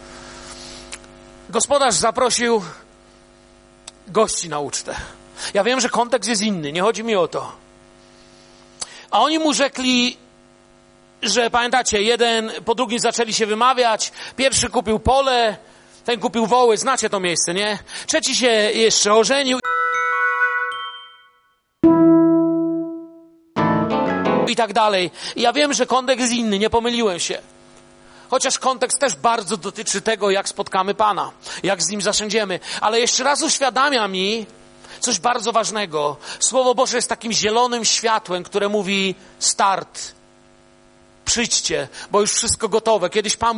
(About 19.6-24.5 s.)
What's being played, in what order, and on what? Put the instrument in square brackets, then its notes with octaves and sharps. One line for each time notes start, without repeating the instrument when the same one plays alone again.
[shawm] B4 [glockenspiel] E6
[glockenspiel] E6 C#7
C#6
G7
[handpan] E4
[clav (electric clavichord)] A1 D2 D#3 E4 A4 D5
A3 C4 D4
F#2 E5 G#5
E3 G#3 A3 B3 C4 F#4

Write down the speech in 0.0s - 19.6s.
Gospodarz zaprosił gości na ucztę. Ja wiem, że kontekst jest inny, nie chodzi mi o to. A oni mu rzekli, że pamiętacie, jeden po drugim zaczęli się wymawiać. Pierwszy kupił pole, ten kupił woły, znacie to miejsce, nie? Trzeci się jeszcze ożenił